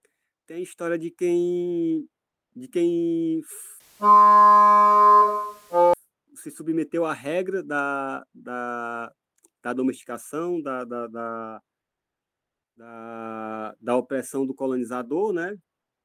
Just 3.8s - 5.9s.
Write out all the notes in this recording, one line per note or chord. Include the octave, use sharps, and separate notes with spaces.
G#3
F3